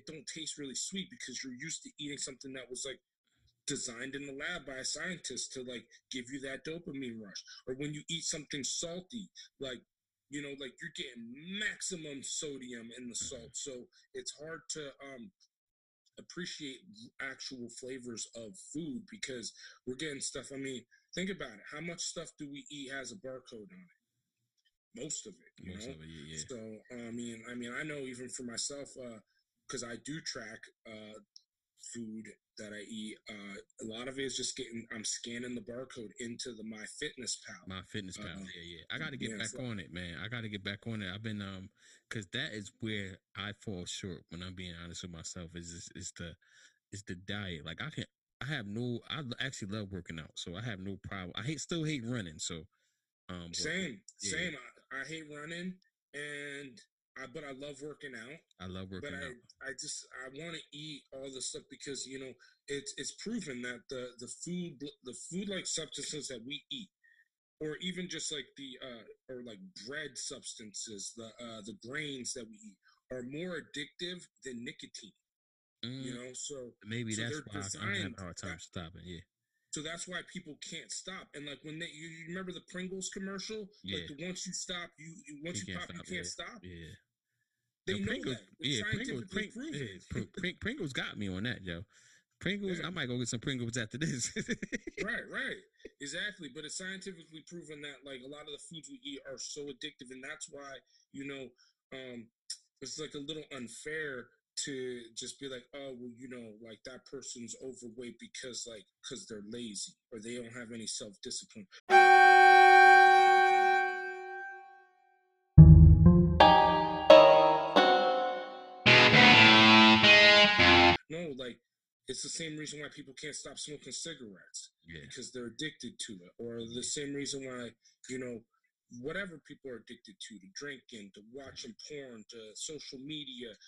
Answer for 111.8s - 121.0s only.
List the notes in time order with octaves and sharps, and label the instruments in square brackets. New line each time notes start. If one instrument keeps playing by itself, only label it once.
[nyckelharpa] F#4 G5
[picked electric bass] G1 D#2 E3
F3
[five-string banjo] D#4 G4 G#5
D#3 D#4 E4 C#5 D#5
C4 F#4 F#5
[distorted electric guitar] B2 G#3
D2 B3
A2
G#3
F2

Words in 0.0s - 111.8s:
don't taste really sweet because you're used to eating something that was like designed in the lab by a scientist to like give you that dopamine rush. Or when you eat something salty like you know like you're getting maximum sodium in the salt. So it's hard to um appreciate actual flavors of food because we're getting stuff. I mean think about it. How much stuff do we eat has a barcode on it? Most of it you Most know? of it, yeah, yeah. so I mean, I mean, I know even for myself, because I do track uh, food that I eat. Uh, a lot of it is just getting. I'm scanning the barcode into the My Fitness Pal. My fitness pal, Uh-uh. yeah, yeah. I got to get Yeah, back on it, man. I got to get back on it. I've been um, cause that is where I fall short when I'm being honest with myself. Is is, is the is the diet. Like I can, I have no. I actually love working out, so I have no problem. I hate still hate running, so um, Same, Yeah. same. I, I hate running, and I but I love working out. I love working out. But I, out. I just I want to eat all this stuff because you know it's it's proven that the the food the food like substances that we eat, or even just like the uh or like bread substances, the uh the grains that we eat are more addictive than nicotine. Mm, You know, so maybe so that's why I'm having a hard time stopping. Yeah, so that's why people can't stop. And like when they you, you remember the Pringles commercial, Yeah. like the once you stop, you, you once you, You can't pop, stop, you can't yeah. stop. yeah. They know Pringles, that. Yeah, Pringles, Pring, proven. yeah, Pring- Pringles got me on that, yo. Pringles, Yeah. I might go get some Pringles after this. right, right, exactly. But it's scientifically proven that like a lot of the foods we eat are so addictive, and that's why you know um, it's like a little unfair to just be like, oh, well, you know, like that person's overweight because like because they're lazy or they don't have any self discipline.